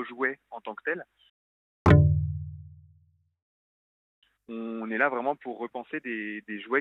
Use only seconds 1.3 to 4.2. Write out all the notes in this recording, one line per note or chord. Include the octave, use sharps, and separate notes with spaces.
F2 G#2 D3